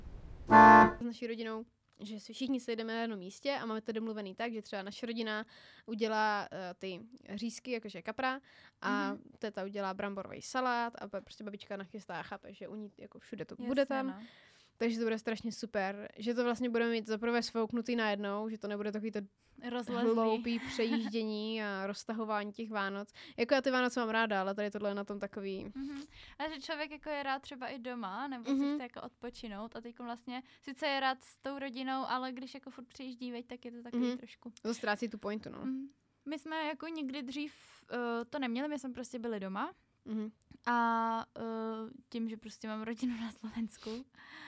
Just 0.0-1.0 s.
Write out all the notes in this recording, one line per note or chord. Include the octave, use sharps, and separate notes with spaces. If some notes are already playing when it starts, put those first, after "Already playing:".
A#2 A3 D4 F4